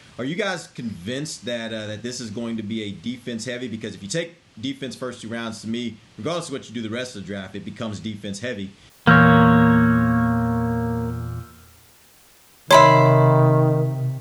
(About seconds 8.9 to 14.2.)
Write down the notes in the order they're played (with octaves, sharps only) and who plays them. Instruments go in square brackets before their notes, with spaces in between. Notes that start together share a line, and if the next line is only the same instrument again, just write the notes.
[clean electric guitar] E2 A#2 [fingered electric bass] E3 [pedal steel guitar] A#3 C#5 [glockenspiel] E6 F6 G6
[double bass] C3 [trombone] D#3 [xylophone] C#5 [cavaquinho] E5 B5 C6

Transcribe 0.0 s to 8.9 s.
Are you guys convinced that uh, that this is going to be a defense heavy? Because if you take defense first two rounds, to me, regardless of what you do the rest of the draft, it becomes defense heavy.